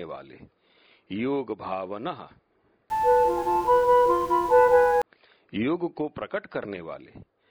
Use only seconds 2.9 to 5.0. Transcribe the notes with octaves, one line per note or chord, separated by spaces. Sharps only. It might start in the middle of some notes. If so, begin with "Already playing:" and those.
Already playing: A5
B4
F4
G#5
F4 A5
B4 B5
B4 B5
F4 C6
F4 B5
B4 A5
B4 G#5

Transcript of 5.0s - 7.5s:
योग को प्रकट करने वाले।